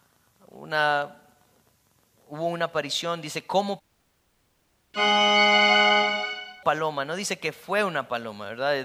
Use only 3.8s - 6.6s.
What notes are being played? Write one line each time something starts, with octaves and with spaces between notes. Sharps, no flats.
G#3 F#5 C6 D#6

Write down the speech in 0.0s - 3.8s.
Una, hubo una aparición, dice, como